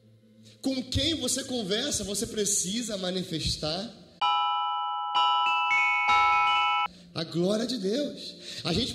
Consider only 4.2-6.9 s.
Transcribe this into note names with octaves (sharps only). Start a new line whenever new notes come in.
G#5 B5 E6 F#7
G#5 B5 E6 F#7
E7
C#7
D#7
G#5 B5 E6 C#7
D#7
F#7
E7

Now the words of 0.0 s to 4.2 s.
Com quem você conversa, você precisa manifestar